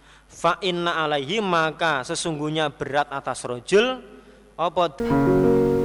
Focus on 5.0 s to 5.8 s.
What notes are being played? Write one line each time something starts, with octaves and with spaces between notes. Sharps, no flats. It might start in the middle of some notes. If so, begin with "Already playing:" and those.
Already playing: A#3
C#3
F#3
A#3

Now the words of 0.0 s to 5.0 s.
Fa inna alaihi maka sesungguhnya berat atas rojul Apa